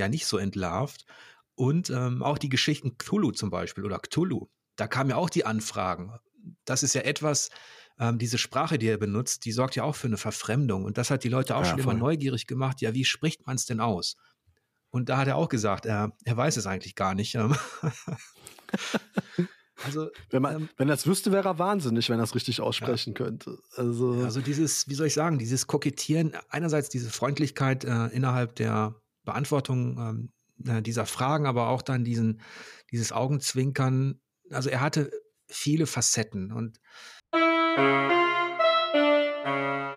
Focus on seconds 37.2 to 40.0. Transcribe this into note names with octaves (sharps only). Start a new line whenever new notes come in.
E4
C#3
F4
E5
D4
C#3